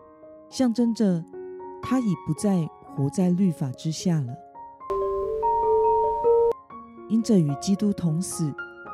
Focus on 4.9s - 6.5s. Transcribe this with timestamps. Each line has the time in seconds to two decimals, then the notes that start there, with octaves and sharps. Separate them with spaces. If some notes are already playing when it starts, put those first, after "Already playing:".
Already playing: G4 D5 C6
5.02 D5
5.22 A4
5.43 A#5
5.63 A4
5.84 A#5
6.04 D5
6.24 A#4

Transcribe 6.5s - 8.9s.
因着与基督同死，